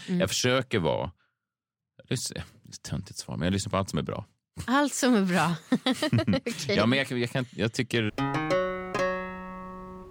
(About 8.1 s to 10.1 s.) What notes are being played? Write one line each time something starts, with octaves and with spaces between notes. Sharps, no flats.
C#3
D#3
F#3
G#3
F#3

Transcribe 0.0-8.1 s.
Mm. Jag försöker vara... Det är ett töntigt svar, men jag lyssnar på allt som är bra. Allt som är bra. Okej. Ja, men jag, jag, kan, jag tycker...